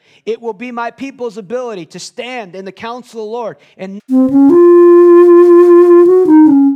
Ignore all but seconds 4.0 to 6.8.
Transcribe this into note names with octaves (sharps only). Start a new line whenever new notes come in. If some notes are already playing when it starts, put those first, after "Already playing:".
C4
C#4
F4
F#4
D#4
C#4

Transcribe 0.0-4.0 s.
It will be my people's ability to stand in the counsel of the Lord and